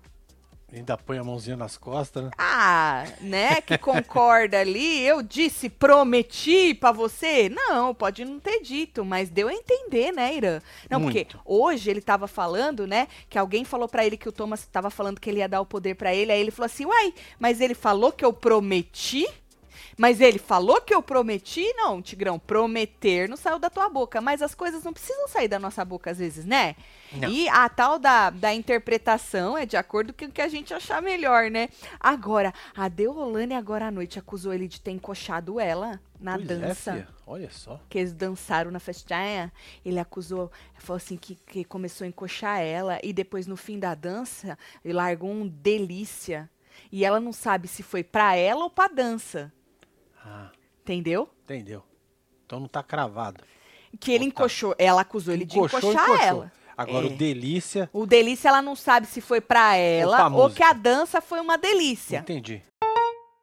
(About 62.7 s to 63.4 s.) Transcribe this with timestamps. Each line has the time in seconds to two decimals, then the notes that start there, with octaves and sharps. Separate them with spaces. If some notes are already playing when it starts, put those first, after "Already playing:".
62.82 A4 A5
62.96 A#4 A#5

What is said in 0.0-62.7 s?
Ainda põe a mãozinha nas costas, né? Ah, né, que concorda ali, eu disse, prometi pra você? Não, pode não ter dito, mas deu a entender, né, Irã? Não, porque Muito. hoje ele tava falando, né, que alguém falou pra ele que o Thomas tava falando que ele ia dar o poder pra ele, aí ele falou assim, uai, mas ele falou que eu prometi? Mas ele falou que eu prometi? Não, Tigrão, prometer não saiu da tua boca, mas as coisas não precisam sair da nossa boca às vezes, né? Não. E a tal da, da interpretação é de acordo com o que a gente achar melhor, né? Agora, a Deolane agora à noite acusou ele de ter encoxado ela na Pois é, dança. filha. Olha só. que eles dançaram na festinha, ele acusou, falou assim que, que começou a encoxar ela e depois no fim da dança ele largou um delícia e ela não sabe se foi pra ela ou pra dança, Ah, entendeu? entendeu. Então não tá cravado. Que ele Tá. encoxou, ela acusou ele de Encoxou, encoxar encoxou. ela. Agora É. o delícia. O delícia ela não sabe se foi pra ela ou, música. que a dança foi uma delícia. Entendi.